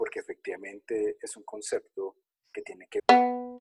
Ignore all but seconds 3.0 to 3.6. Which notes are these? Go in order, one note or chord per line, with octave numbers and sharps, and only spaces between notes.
B3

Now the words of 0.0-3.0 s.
porque efectivamente es un concepto que tiene que